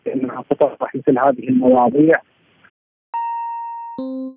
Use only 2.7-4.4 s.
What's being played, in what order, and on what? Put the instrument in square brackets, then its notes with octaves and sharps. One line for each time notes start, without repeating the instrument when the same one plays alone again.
[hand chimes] A#5
[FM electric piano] C4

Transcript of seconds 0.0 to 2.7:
بأنها تطرح مثل هذه المواضيع.